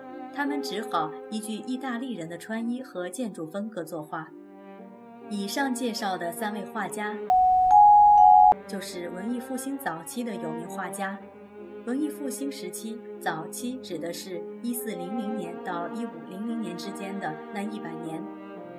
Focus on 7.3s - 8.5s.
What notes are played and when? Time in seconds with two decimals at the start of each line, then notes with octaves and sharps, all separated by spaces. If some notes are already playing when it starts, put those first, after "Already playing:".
Already playing: F#5
7.71 G#5
8.18 F#5